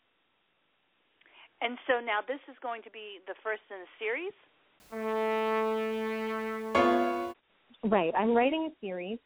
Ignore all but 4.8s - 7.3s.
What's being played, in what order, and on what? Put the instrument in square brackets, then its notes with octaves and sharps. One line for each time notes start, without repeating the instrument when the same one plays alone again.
[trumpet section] A3
[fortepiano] B3 F4 C#5